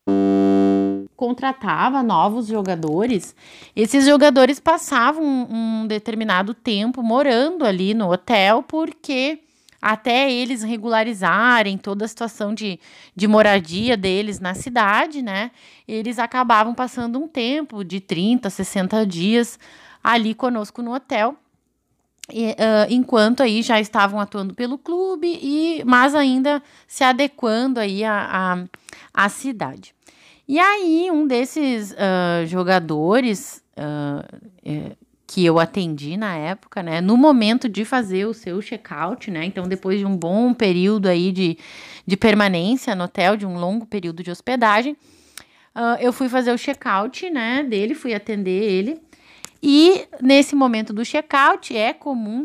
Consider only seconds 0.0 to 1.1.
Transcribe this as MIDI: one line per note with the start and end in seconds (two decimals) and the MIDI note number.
0.07 1.05 43